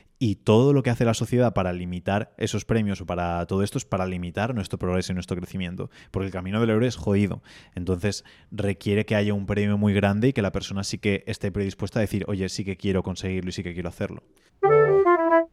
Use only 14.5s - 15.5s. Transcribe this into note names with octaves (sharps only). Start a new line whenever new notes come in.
G4
E2 D3 A4
G4
F4
E4
E4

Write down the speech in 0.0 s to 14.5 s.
Y todo lo que hace la sociedad para limitar esos premios o para todo esto es para limitar nuestro progreso y nuestro crecimiento. Porque el camino del héroe es jodido. Entonces requiere que haya un premio muy grande y que la persona sí que esté predispuesta a decir, oye, sí que quiero conseguirlo y sí que quiero hacerlo.